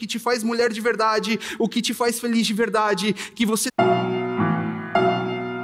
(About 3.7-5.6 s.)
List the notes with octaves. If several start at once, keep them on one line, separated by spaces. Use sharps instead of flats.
B2 F#3 F5
A2 E3
B2 F#3 F5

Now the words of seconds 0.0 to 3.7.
que te faz mulher de verdade, o que te faz feliz de verdade, que você